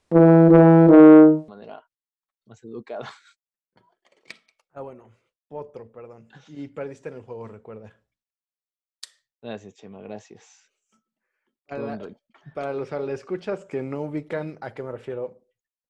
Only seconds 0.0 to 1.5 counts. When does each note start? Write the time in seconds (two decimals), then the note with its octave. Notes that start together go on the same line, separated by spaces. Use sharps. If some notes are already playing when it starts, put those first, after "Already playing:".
0.12 E3
0.51 E3
0.89 D#3